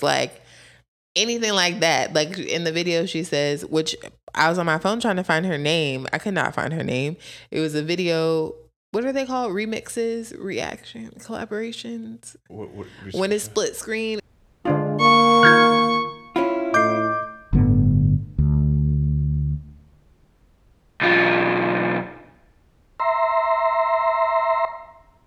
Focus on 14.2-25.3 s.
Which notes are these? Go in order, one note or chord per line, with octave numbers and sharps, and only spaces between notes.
D3 G#3 D4 F4
A#3 C#6
D#3 F4 F6 G6 G#6
C#4 E4 F4 B5
A2 D#5 D6 G6 C7
G1 A2 D3 B3
D2
B1 F4
E5 A#5 C6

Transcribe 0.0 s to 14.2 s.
like anything like that. Like in the video she says which i was on my phone trying to find her name. I could not find her name. It was a video what are they called remixes reaction collaborations What, what, when it's split screen